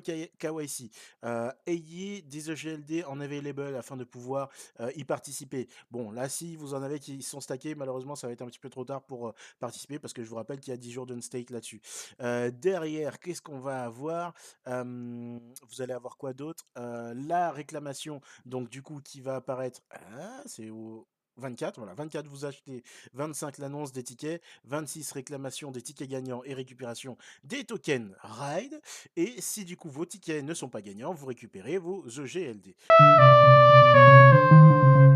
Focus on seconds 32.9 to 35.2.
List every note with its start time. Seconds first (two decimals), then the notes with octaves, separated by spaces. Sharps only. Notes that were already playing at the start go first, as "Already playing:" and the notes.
Already playing: E5
32.99 D3
33.18 C3 D5
33.31 B2
33.44 C3
33.57 B2
33.69 C3
33.82 B2
33.94 B2 C#5
34.07 C3
34.20 C3
34.32 D3 C5
34.51 D#3
34.70 D3
34.82 C#3
34.95 C#3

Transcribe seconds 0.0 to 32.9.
KYC, euh, ayez des EGLD en available afin de pouvoir euh, y participer. Bon, là, si vous en avez qui sont stackés, malheureusement, ça va être un petit peu trop tard pour euh, participer parce que je vous rappelle qu'il y a 10 jours d'un stake là-dessus. derrière, qu'est-ce qu'on va avoir? Vous allez avoir quoi d'autre? La réclamation, donc du coup, qui va apparaître. Ah, c'est où 24, voilà, 24 vous achetez, 25 l'annonce des tickets, 26 réclamation des tickets gagnants et récupération des tokens RIDE, et si du coup vos tickets ne sont pas gagnants, vous récupérez vos EGLD.